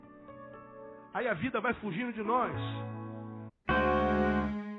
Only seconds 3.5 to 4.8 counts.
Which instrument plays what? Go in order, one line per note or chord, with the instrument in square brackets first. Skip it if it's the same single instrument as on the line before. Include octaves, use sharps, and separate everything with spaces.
[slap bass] D2 [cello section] G#3 [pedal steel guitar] F#4 C5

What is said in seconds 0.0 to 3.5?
Aí a vida vai fugindo de nós.